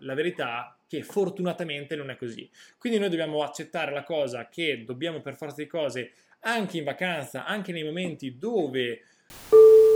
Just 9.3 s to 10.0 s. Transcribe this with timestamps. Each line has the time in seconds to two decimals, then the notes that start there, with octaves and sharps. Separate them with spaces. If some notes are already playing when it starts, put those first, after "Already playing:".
9.52 A4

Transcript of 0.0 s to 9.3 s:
La verità è che fortunatamente non è così. Quindi noi dobbiamo accettare la cosa che dobbiamo per forza di cose anche in vacanza, anche nei momenti dove